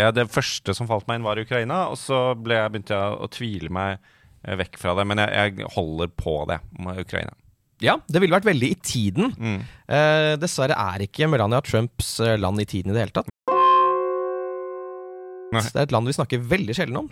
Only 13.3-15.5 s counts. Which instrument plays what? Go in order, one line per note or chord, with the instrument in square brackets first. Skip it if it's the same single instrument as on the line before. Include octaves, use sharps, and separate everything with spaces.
[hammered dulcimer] F#4 C5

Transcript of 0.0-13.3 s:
Det første som falt meg inn, var Ukraina. Og så jeg, begynte jeg å tvile meg eh, vekk fra det. Men jeg, jeg holder på det med Ukraina. Ja, det ville vært veldig i tiden. Mm. Eh, dessverre er ikke Melania Trumps land i tiden i det hele tatt.